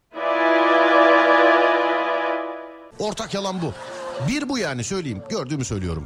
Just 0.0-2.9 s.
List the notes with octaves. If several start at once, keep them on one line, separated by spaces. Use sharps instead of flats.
E4 F4 B4 D5 D#5 G#5